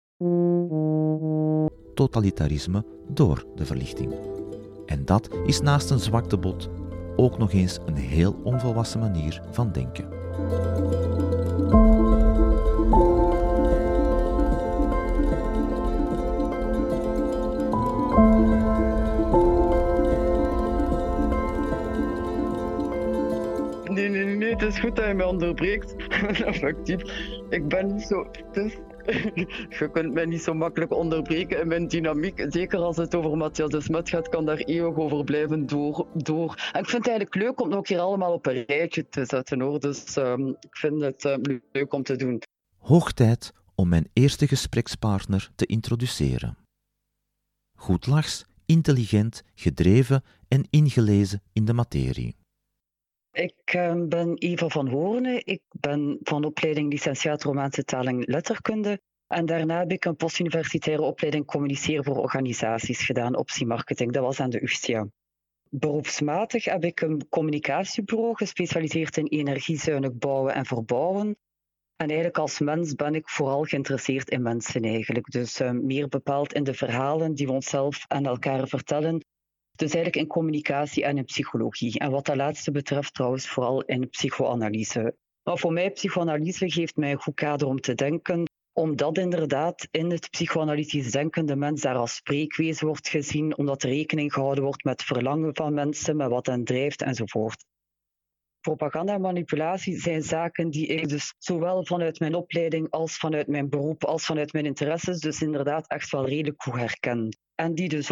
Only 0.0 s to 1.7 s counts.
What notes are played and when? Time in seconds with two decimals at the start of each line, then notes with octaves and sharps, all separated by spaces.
0.21 F3
0.70 D#3
1.20 D#3